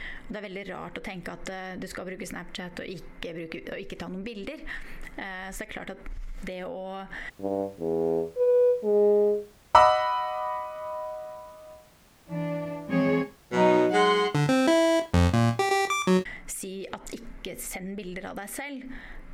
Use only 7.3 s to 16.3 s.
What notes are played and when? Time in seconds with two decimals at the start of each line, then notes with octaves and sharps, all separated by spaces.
7.40 G2
7.79 E2
8.37 B4
8.84 G#3
9.75 D#5 F#5 B5 D6 E6
12.28 E3 D4
12.88 E3 F3 G#3 C4 G#4 C#5
13.52 B2 F#3 D#4
13.93 G#3 F#5 C6
14.35 D3
14.49 C4
14.67 E4
15.14 F2
15.33 A#2
15.59 G4
15.71 G4
15.90 D6
16.07 F#3